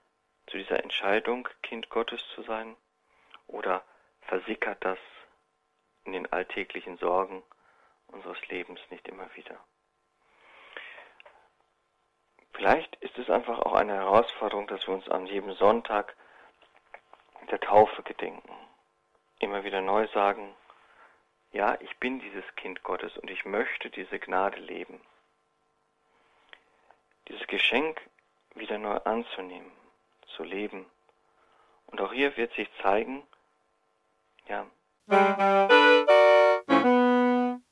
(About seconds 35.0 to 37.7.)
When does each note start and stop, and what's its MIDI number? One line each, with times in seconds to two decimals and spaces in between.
35.11 35.32 55
35.11 35.32 56
35.38 35.64 55
35.69 35.98 62
35.69 35.98 69
35.69 35.98 71
36.08 36.53 66
36.08 36.53 70
36.08 36.53 74
36.69 36.79 45
36.69 36.79 53
36.69 36.79 61
36.84 37.50 59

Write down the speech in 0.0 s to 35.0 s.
zu dieser Entscheidung, Kind Gottes zu sein? Oder versickert das in den alltäglichen Sorgen unseres Lebens nicht immer wieder? Vielleicht ist es einfach auch eine Herausforderung, dass wir uns an jedem Sonntag der Taufe gedenken. Immer wieder neu sagen, ja, ich bin dieses Kind Gottes und ich möchte diese Gnade leben. Dieses Geschenk wieder neu anzunehmen zu leben. Und auch hier wird sich zeigen, ja,